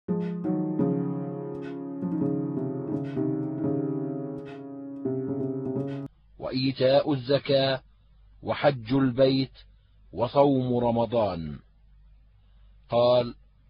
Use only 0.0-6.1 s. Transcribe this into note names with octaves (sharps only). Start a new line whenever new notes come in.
F3 G#3
D#3 F#3
C#3 F3
F3
D#3
C#3
C3
D#3
C#3
C3 D#3
D#3
C#3
C3
C#3
C3
C3
C#3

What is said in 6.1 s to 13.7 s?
وإيتاء الزكاة وحج البيت وصوم رمضان. قال